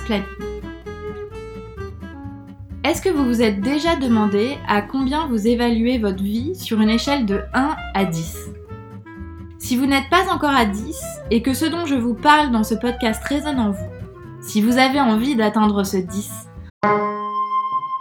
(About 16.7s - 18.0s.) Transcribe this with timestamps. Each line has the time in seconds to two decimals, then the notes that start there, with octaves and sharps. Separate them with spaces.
16.83 G#3 C6